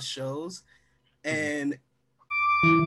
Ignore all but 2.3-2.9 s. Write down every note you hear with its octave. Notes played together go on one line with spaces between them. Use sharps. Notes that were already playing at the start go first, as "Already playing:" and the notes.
Already playing: D6
E3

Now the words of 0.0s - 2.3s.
shows. Mm-hmm. And